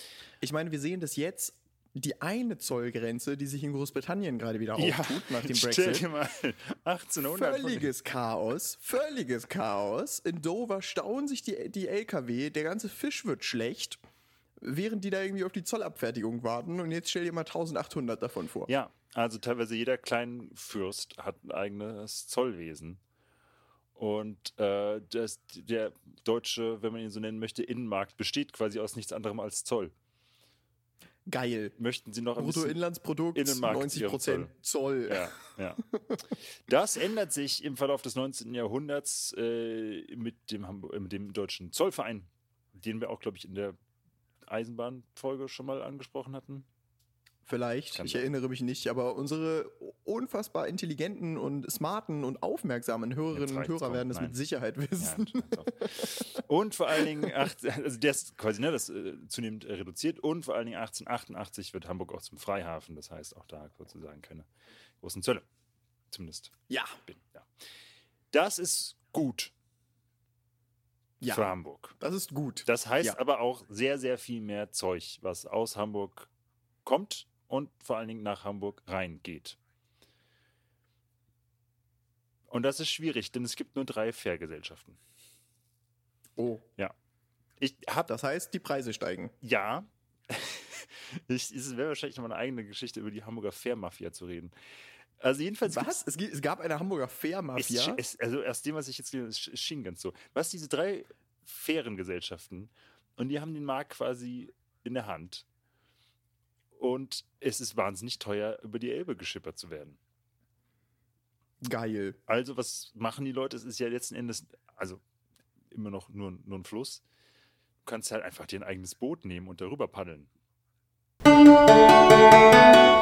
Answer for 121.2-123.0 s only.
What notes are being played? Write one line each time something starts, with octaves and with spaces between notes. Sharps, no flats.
D4
D4
A3
F#4
A3
A3
B3
F#4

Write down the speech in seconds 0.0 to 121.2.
Ich meine, wir sehen das jetzt, die eine Zollgrenze, die sich in Großbritannien gerade wieder auftut nach dem Stell Brexit. dir mal 1800 Völliges Chaos, völliges Chaos. In Dover stauen sich die, die LKW, der ganze Fisch wird schlecht, während die da irgendwie auf die Zollabfertigung warten. Und jetzt stell dir mal 1800 davon vor. Ja, also teilweise jeder Kleinfürst hat ein eigenes Zollwesen. Und äh, das, der deutsche, wenn man ihn so nennen möchte, Innenmarkt besteht quasi aus nichts anderem als Zoll. Geil. Möchten Sie noch ein Bruttoinlandsprodukt, Innenmarkt 90% Zoll. Ja, ja. Das ändert sich im Verlauf des 19. Jahrhunderts äh, mit, dem Hamburg, äh, mit dem deutschen Zollverein, den wir auch, glaube ich, in der Eisenbahnfolge schon mal angesprochen hatten. Vielleicht, ich erinnere mich nicht, aber unsere unfassbar intelligenten und smarten und aufmerksamen Hörerinnen und Hörer werden es mit Sicherheit Ja, wissen. und vor allen Dingen, acht, also der ist quasi ne, das äh, zunehmend äh, reduziert und vor allen Dingen 1888 wird Hamburg auch zum Freihafen, das heißt auch da sozusagen keine großen Zölle. Zumindest Ja, bin. Ja. Das ist gut ja, für Hamburg. das ist gut. Das heißt Ja. aber auch sehr, sehr viel mehr Zeug, was aus Hamburg kommt und vor allen Dingen nach Hamburg reingeht. Und das ist schwierig, denn es gibt nur drei Fährgesellschaften. Oh, Ja. Ich habe das heißt, die Preise steigen. ja. ich, es wäre wahrscheinlich noch mal eine eigene Geschichte über die Hamburger Fährmafia zu reden. Also jedenfalls Was? Es, es gab eine Hamburger Fährmafia. es, also aus dem, was ich jetzt gelesen habe, es schien ganz so. Was diese drei Fährengesellschaften und die haben den Markt quasi in der Hand. Und es ist wahnsinnig teuer, über die Elbe geschippert zu werden. Geil. Also, was machen die Leute? Es ist ja letzten Endes, also immer noch nur, nur ein Fluss. Du kannst halt einfach dir ein eigenes Boot nehmen und darüber paddeln.